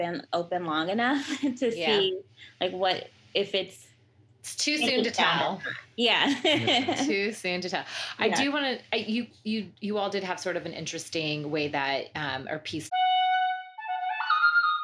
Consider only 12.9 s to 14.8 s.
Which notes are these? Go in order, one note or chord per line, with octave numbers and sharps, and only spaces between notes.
F#5
A5
F#5
F#5
A5
F#6
D#6
F6
F6
D#6